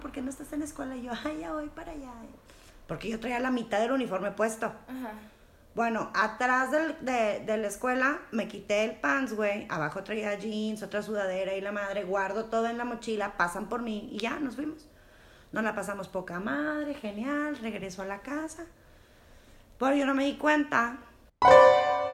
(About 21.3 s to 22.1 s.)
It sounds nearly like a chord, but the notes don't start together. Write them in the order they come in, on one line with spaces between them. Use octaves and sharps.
B5 F#5 C5 D5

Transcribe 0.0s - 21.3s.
¿Por qué no estás en la escuela? Y yo, ay, ya voy para allá. Porque yo traía la mitad del uniforme puesto. Ajá. Bueno, atrás del, de, de, la escuela me quité el pants, güey. Abajo traía jeans, otra sudadera y la madre. Guardo todo en la mochila, pasan por mí y ya nos fuimos. Nos la pasamos poca madre, genial. Regreso a la casa. Pero yo no me di cuenta